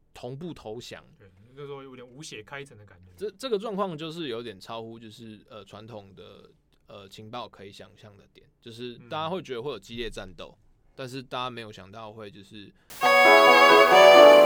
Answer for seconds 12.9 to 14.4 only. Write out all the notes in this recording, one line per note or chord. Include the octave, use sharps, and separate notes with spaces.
B3 C#5
E4 G#4 B4
B3
E4 G#4 B4
F#3 D5
A3 D4 F4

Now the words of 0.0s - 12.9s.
同步投降。对，那时候有点无血开城的感觉。这这个状况就是有点超乎就是呃传统的呃情报可以想象的点，就是大家会觉得会有激烈战斗，嗯、但是大家没有想到会就是